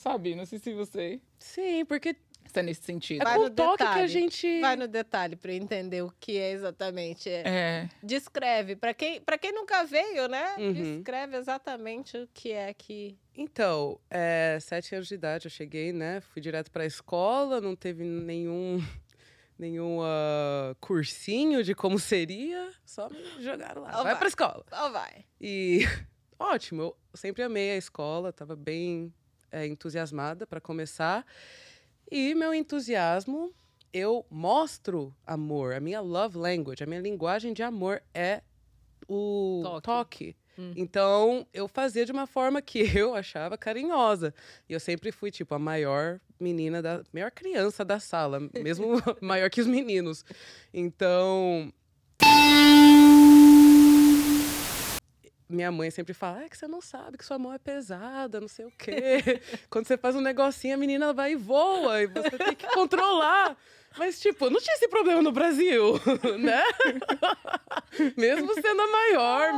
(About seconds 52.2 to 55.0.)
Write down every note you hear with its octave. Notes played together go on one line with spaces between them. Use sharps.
D4 A5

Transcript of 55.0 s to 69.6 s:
minha mãe sempre fala, é que você não sabe que sua mão é pesada, não sei o quê. Quando você faz um negocinho, a menina vai e voa, e você tem que controlar. Mas, tipo, não tinha esse problema no Brasil, né? mesmo sendo a maior,